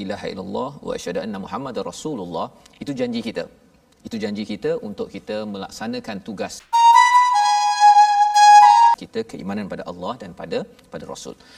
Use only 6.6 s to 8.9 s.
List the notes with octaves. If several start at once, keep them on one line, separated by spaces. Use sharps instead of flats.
A#5
B5
B5
G#5
G#5
B5
A#5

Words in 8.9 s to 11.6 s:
kita keimanan pada Allah dan pada pada Rasul.